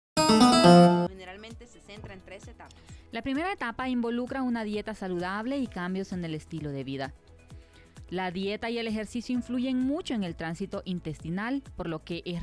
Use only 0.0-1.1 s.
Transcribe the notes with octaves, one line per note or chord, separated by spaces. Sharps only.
D#4
A3
B3
E4
F3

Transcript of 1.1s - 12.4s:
Generalmente se centra en tres etapas. La primera etapa involucra una dieta saludable y cambios en el estilo de vida. La dieta y el ejercicio influyen mucho en el tránsito intestinal, por lo que es